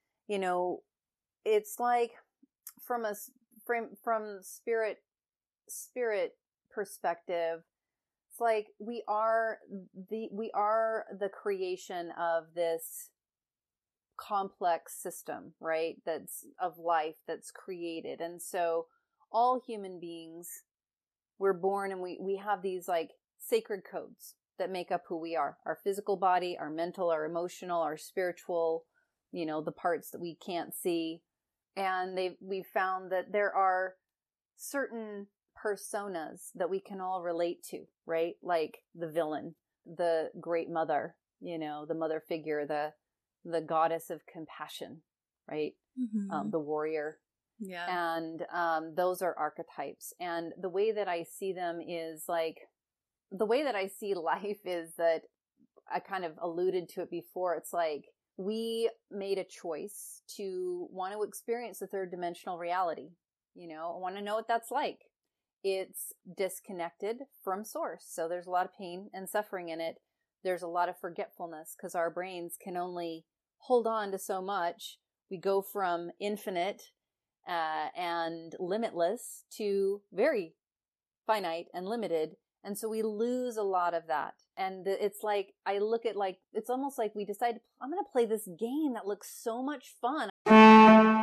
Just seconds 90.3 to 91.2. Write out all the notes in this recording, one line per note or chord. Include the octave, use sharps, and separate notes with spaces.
A3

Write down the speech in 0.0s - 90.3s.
you know, it's like from a from from spirit spirit perspective, it's like we are the we are the creation of this complex system, right? That's of life that's created. And so all human beings we're born and we we have these like sacred codes that make up who we are. Our physical body, our mental, our emotional, our spiritual, you know, the parts that we can't see. And they we've found that there are certain personas that we can all relate to, right? Like the villain, the great mother, you know, the mother figure, the the goddess of compassion, right? Um, the warrior, yeah. and um, those are archetypes. And the way that I see them is like the way that I see life is that I kind of alluded to it before. It's like we made a choice to want to experience the third dimensional reality. You know, I want to know what that's like. It's disconnected from source. So there's a lot of pain and suffering in it. There's a lot of forgetfulness because our brains can only hold on to so much. We go from infinite uh, and limitless to very finite and limited. And so we lose a lot of that. And the- it's like, I look at like, it's almost like we decide, I'm going to play this game that looks so much fun.